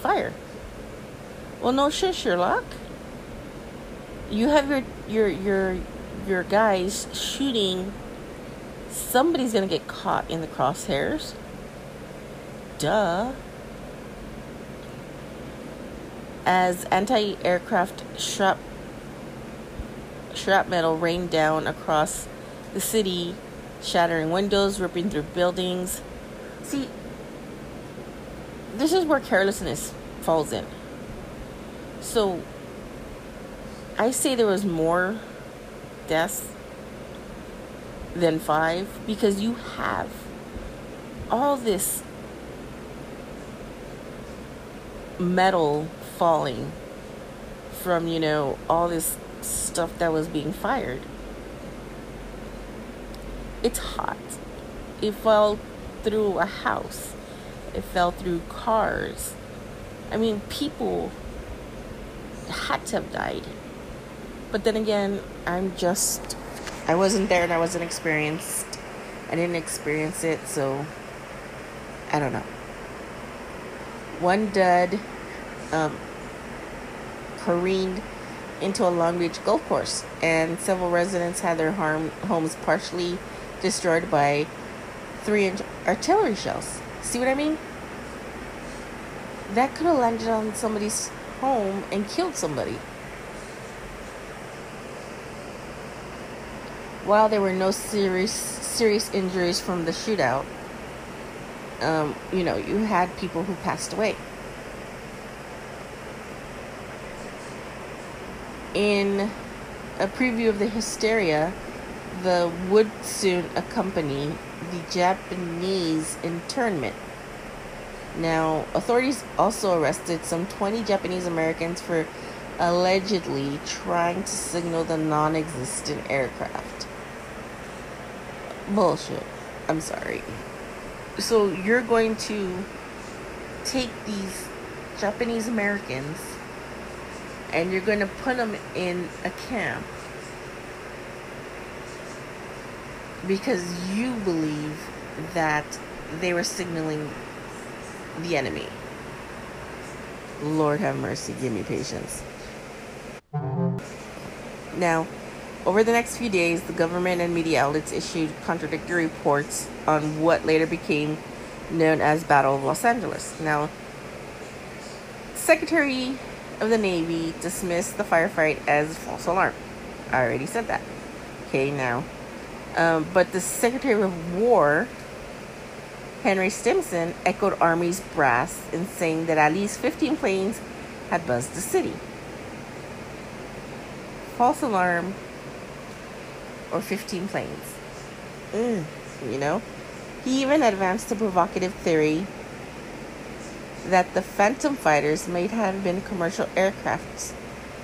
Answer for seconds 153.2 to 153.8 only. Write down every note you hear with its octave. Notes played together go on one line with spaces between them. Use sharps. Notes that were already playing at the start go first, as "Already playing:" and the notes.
D3
G2 C3
C3 F3